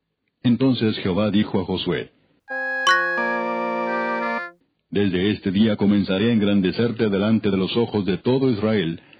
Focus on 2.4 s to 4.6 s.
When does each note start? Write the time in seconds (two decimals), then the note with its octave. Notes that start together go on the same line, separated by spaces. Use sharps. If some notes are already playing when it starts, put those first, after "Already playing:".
2.50 C4 G#5
2.87 F3 C#6 F#6 A#6
3.18 A#3 D5
3.87 G4
4.21 F4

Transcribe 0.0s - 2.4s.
Entonces Jehová dijo a Josué,